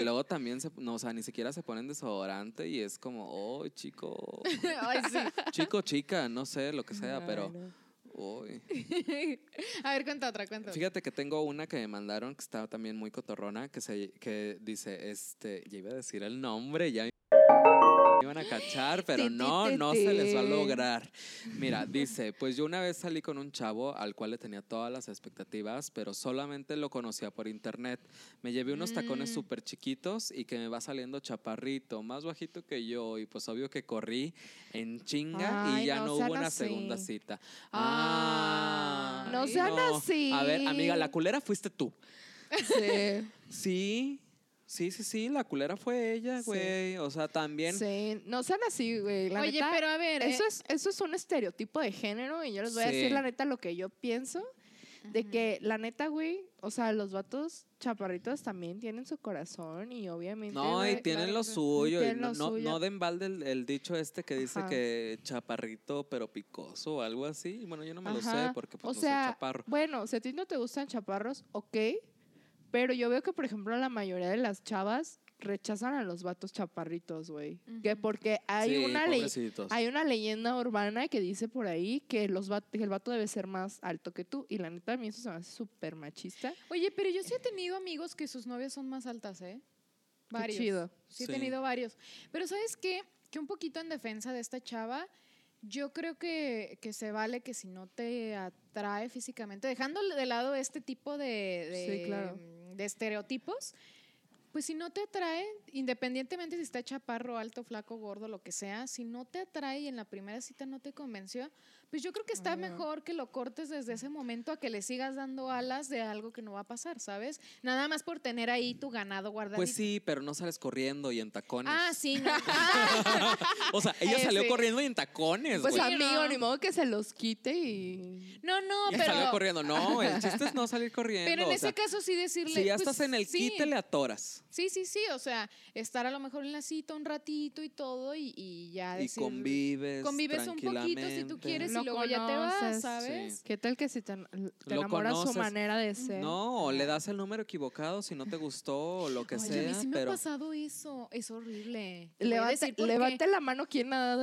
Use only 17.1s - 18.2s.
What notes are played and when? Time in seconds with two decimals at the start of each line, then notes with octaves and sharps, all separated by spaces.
17.32 C#5 D#5
17.49 C#4 G#5
17.65 A#4 A#5
17.82 F4 C#6
17.98 C#5
18.05 A#5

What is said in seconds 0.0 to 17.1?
luego también se, no, o sea, ni siquiera se ponen desodorante y es como, oh, chico, Ay, sí. chico, chica, no sé, lo que sea, pero, no. Uy. A ver, cuenta otra, cuenta otra. Fíjate que tengo una que me mandaron que está también muy cotorrona, que se que dice, este, ya iba a decir el nombre, ya me